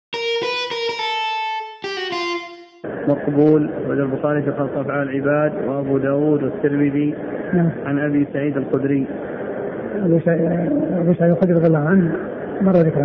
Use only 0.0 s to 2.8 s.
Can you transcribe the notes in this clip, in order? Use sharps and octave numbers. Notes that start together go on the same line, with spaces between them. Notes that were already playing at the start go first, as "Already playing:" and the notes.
A#4
B4
A#4
A#4
A4
G4
F#4
F4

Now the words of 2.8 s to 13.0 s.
مقبول. وجه البخاري في خلق افعال العباد. وأبو داود والترمذي. نعم. عن أبي سعيد الخدري. أبو سعيد الخدري رضي الله عنه مر ذكره.